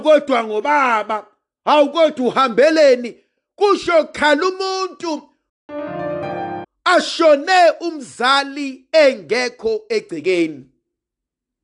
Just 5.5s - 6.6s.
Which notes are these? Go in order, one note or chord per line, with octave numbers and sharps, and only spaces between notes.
D4
D#4
F2 D3 F3 F4
D5
D#5
G#2 F3 A#3 G5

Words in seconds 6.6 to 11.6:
ashone umzali engekho egcekeni.